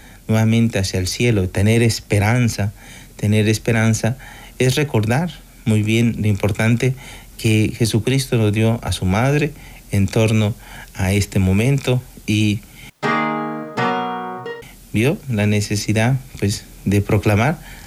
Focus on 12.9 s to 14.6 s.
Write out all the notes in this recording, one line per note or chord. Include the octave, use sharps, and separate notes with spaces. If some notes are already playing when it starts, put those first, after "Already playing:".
D#3 G#3 A#3 G#4
B2 F#3 A#3 A#4
A#4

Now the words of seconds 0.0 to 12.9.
nuevamente hacia el cielo, tener esperanza, tener esperanza, es recordar muy bien lo importante que Jesucristo nos dio a su madre en torno a este momento y